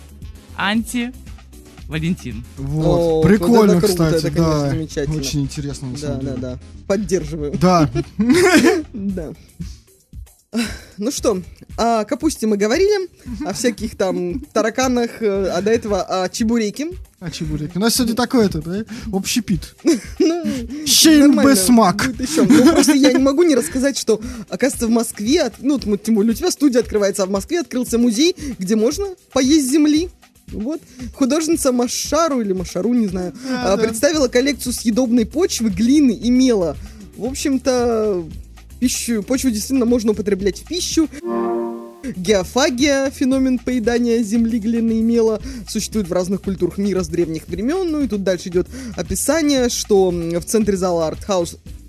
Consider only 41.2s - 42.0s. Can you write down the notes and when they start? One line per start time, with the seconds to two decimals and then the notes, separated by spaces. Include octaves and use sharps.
41.23 G3 A#3 F4